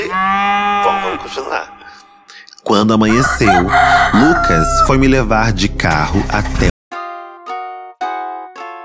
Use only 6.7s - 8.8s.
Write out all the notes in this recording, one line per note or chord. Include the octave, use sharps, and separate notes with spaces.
F4 G4 C5 D#5 F5
F#4 A#4 D#5
E4 F#4 G#4 C5 F#5
F4 A4 C#5